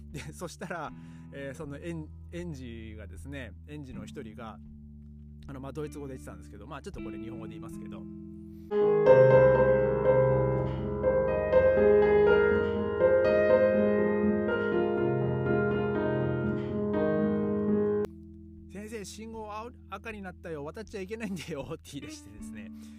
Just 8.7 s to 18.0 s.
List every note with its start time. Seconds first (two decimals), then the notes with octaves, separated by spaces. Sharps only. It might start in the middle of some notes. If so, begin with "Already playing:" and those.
Already playing: G#3 G#4
8.81 D#3
9.06 C3 C5
9.30 C2 C5
9.55 G#3 C5
9.80 D#3
10.04 C3 C5
10.30 C2
10.55 F2
10.79 G#3
11.03 D#3 C5
11.28 F2 D#5
11.52 F2 C5
11.76 G#3 G#4
12.01 D#3 G#4
12.27 F2 A#4
12.51 G#2
12.76 G#3
13.00 F3 C5
13.25 G#2 D#5
13.49 G#2 C5
13.74 G#3
13.98 F3
14.23 G#2
14.48 G#3 A#4
14.72 F3 F4
14.96 C3 F4
15.21 F2
15.45 G#3 F4
15.71 F3 F4
15.95 C3 D#4
16.20 F2
16.44 G#2
16.69 G#3
16.93 D#3 D#4
17.18 G#2
17.43 G#2
17.68 G#3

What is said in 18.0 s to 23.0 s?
「先生信号赤になったよ渡っちゃいけないんだよ」って言い出してですね。